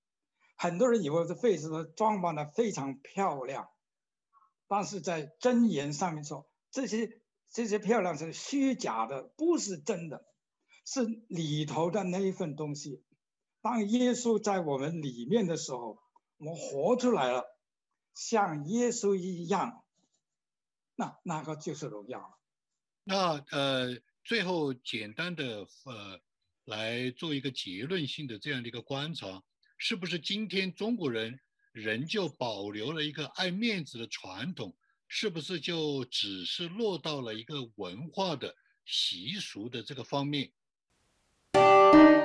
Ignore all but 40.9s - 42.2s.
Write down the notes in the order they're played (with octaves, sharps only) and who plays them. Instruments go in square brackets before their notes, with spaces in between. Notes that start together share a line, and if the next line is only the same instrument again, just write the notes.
[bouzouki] D4 [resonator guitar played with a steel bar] G4
[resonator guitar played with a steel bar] D#4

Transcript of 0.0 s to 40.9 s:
很多人以为这 face 装扮的非常漂亮，但是在真言上面说，这些这些漂亮是虚假的，不是真的，是里头的那一份东西。当耶稣在我们里面的时候，我们活出来了，像耶稣一样，那那个就是荣耀。那呃，最后简单的呃。来做一个结论性的这样的一个观察，是不是今天中国人仍旧保留了一个爱面子的传统？是不是就只是落到了一个文化的习俗的这个方面？